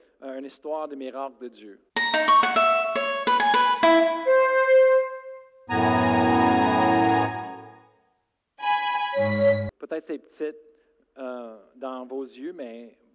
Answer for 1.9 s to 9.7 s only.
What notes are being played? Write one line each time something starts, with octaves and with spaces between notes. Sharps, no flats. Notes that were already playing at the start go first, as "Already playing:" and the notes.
A#5
D#4
C#6
F#5
E5
C#5
B4
G#5
B4
E4
C5
F#2 A2 B3 G#5 A#5
G#5 B5
G#2 C#5 B6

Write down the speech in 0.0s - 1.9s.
une histoire de miracle de Dieu.